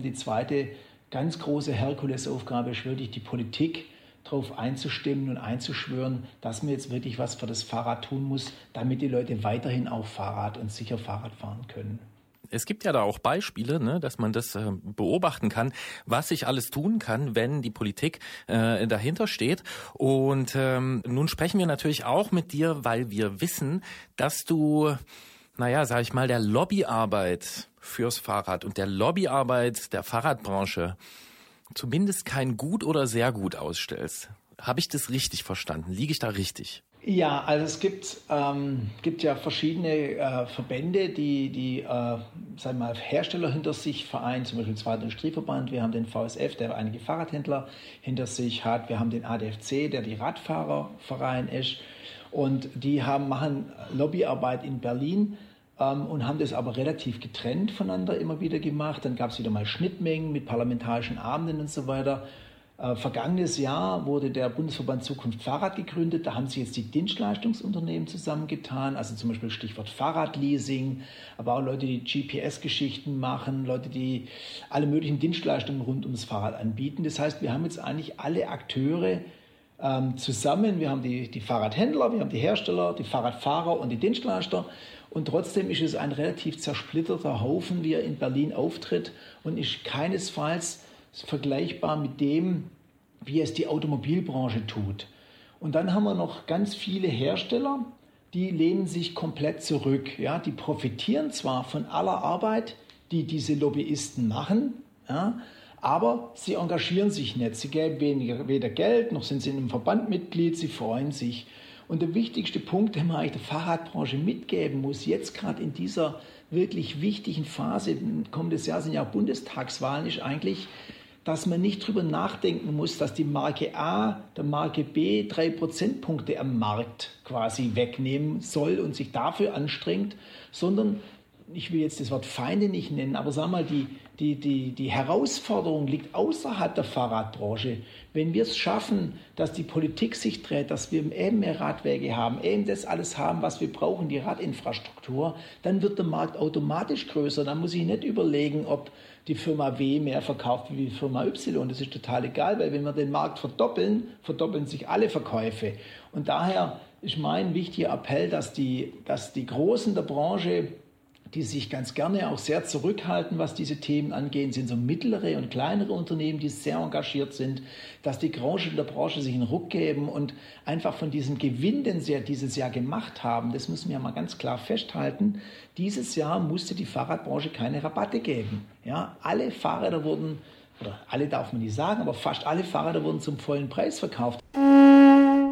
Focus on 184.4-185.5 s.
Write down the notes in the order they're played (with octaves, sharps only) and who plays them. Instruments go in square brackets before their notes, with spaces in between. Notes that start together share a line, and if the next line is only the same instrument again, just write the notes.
[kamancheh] C#4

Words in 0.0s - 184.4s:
Die zweite ganz große Herkulesaufgabe ist wirklich die Politik, darauf einzustimmen und einzuschwören, dass man jetzt wirklich was für das Fahrrad tun muss, damit die Leute weiterhin auch Fahrrad und sicher Fahrrad fahren können. Es gibt ja da auch Beispiele, ne, dass man das äh, beobachten kann, was sich alles tun kann, wenn die Politik äh, dahinter steht. Und ähm, nun sprechen wir natürlich auch mit dir, weil wir wissen, dass du, naja, sag ich mal, der Lobbyarbeit fürs Fahrrad und der Lobbyarbeit der Fahrradbranche zumindest kein gut oder sehr gut ausstellst. Habe ich das richtig verstanden? Liege ich da richtig? Ja, also es gibt, ähm, gibt ja verschiedene äh, Verbände, die, die äh, sagen wir mal, Hersteller hinter sich vereinen, zum Beispiel den Zweiten Industrieverband, wir haben den VSF, der einige Fahrradhändler hinter sich hat, wir haben den ADFC, der die Radfahrerverein ist und die haben, machen Lobbyarbeit in Berlin ähm, und haben das aber relativ getrennt voneinander immer wieder gemacht. Dann gab es wieder mal Schnittmengen mit parlamentarischen Abenden und so weiter. Äh, vergangenes Jahr wurde der Bundesverband Zukunft Fahrrad gegründet. Da haben sich jetzt die Dienstleistungsunternehmen zusammengetan, also zum Beispiel Stichwort Fahrradleasing, aber auch Leute, die GPS-Geschichten machen, Leute, die alle möglichen Dienstleistungen rund ums Fahrrad anbieten. Das heißt, wir haben jetzt eigentlich alle Akteure ähm, zusammen. Wir haben die, die Fahrradhändler, wir haben die Hersteller, die Fahrradfahrer und die Dienstleister. Und trotzdem ist es ein relativ zersplitterter Haufen, wie er in Berlin auftritt und ist keinesfalls vergleichbar mit dem, wie es die Automobilbranche tut. Und dann haben wir noch ganz viele Hersteller, die lehnen sich komplett zurück. Ja, die profitieren zwar von aller Arbeit, die diese Lobbyisten machen, ja, aber sie engagieren sich nicht. Sie geben weder Geld, noch sind sie in einem Verband Mitglied, sie freuen sich. Und der wichtigste Punkt, den man eigentlich der Fahrradbranche mitgeben muss, jetzt gerade in dieser wirklich wichtigen Phase, kommendes Jahr sind ja auch Bundestagswahlen, ist eigentlich, dass man nicht drüber nachdenken muss, dass die Marke A der Marke B drei Prozentpunkte am Markt quasi wegnehmen soll und sich dafür anstrengt, sondern ich will jetzt das Wort Feinde nicht nennen, aber sag mal, die, die, die, die Herausforderung liegt außerhalb der Fahrradbranche. Wenn wir es schaffen, dass die Politik sich dreht, dass wir eben mehr Radwege haben, eben das alles haben, was wir brauchen, die Radinfrastruktur, dann wird der Markt automatisch größer. Dann muss ich nicht überlegen, ob die Firma W mehr verkauft wie die Firma Y. Das ist total egal, weil wenn wir den Markt verdoppeln, verdoppeln sich alle Verkäufe. Und daher ist mein wichtiger Appell, dass die, dass die Großen der Branche die sich ganz gerne auch sehr zurückhalten, was diese Themen angehen, sind so mittlere und kleinere Unternehmen, die sehr engagiert sind, dass die Branche der Branche sich einen Ruck geben und einfach von diesem Gewinn, den sie dieses Jahr gemacht haben, das müssen wir mal ganz klar festhalten, dieses Jahr musste die Fahrradbranche keine Rabatte geben. Ja, alle Fahrräder wurden oder alle darf man nicht sagen, aber fast alle Fahrräder wurden zum vollen Preis verkauft.